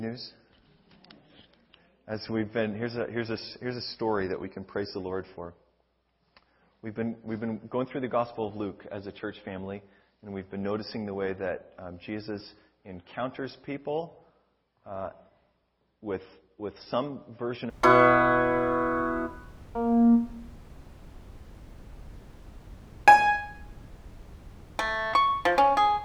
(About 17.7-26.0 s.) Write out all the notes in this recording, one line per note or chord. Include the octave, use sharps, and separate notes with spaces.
B2 E4 B4 C#6
A#3
G#5
A3
C#6
F3
C#4
G#4